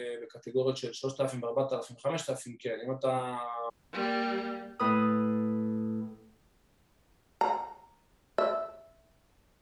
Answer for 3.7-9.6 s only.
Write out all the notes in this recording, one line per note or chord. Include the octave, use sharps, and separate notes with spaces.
G3 A#3
A2 B4 D#6
A#5
E5